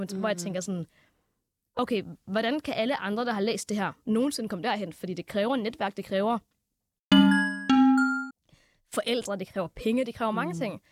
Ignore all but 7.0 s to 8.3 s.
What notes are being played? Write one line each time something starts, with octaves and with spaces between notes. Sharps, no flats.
G3 C#4 F#7
G#6
C4
F6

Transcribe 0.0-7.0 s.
man, mm. hvor jeg tænker sådan, okay, hvordan kan alle andre, der har læst det her, nogensinde komme derhen? Fordi det kræver netværk, det kræver